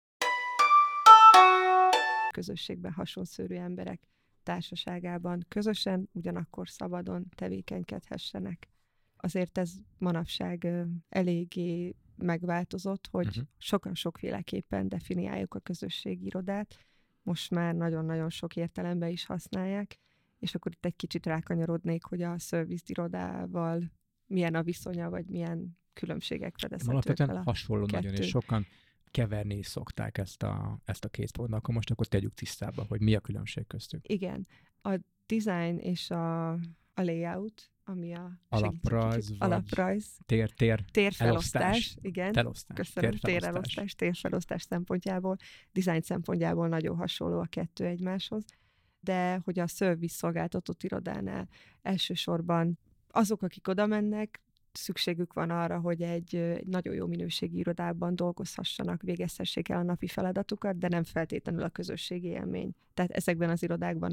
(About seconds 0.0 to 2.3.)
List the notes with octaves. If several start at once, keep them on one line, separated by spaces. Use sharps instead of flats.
B5
D6
A4
F#4
A5